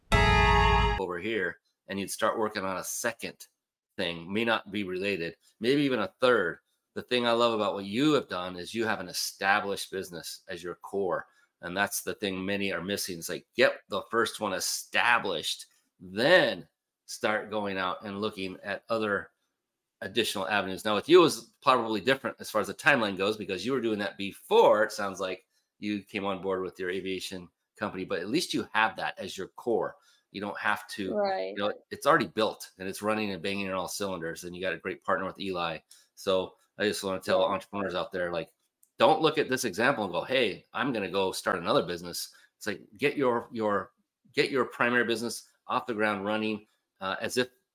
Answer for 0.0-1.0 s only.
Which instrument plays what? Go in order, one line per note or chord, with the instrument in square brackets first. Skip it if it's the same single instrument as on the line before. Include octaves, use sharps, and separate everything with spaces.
[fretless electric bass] E1 A1 F#2 [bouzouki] A3 [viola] G#4 A#5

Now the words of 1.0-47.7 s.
over here, and you'd start working on a second thing, may not be related, maybe even a third the thing I love about what you have done is you have an established business as your core. And that's the thing many are missing. It's like get the first one established, then start going out and looking at other additional avenues. Now, with you, is probably different as far as the timeline goes because you were doing that before. It sounds like you came on board with your aviation company, but at least you have that as your core. You don't have to, right. you know, it's already built and it's running and banging on all cylinders. And you got a great partner with Eli. So I just want to tell entrepreneurs out there, like, don't look at this example and go, "Hey, I'm going to go start another business." It's like get your your get your primary business off the ground running uh, as if